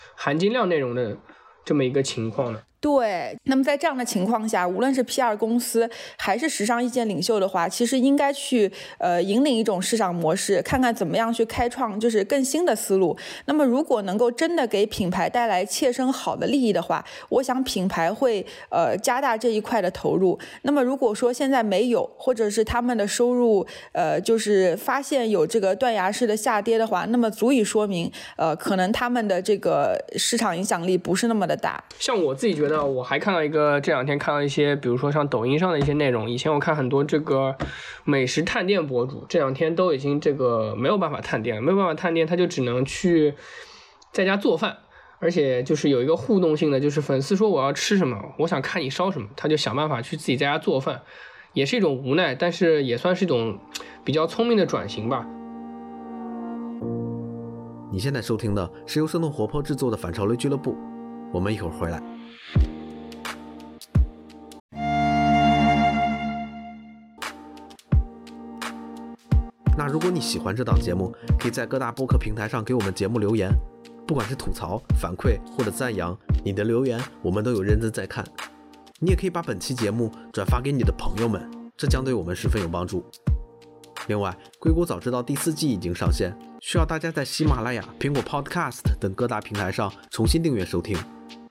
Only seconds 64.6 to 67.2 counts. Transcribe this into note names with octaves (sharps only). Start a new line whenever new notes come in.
D2 F5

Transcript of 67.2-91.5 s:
那如果你喜欢这档节目，可以在各大播客平台上给我们节目留言，不管是吐槽、反馈或者赞扬，你的留言我们都有认真在看。你也可以把本期节目转发给你的朋友们，这将对我们十分有帮助。另外，《硅谷早知道》第四季已经上线，需要大家在喜马拉雅、苹果 Podcast 等各大平台上重新订阅收听。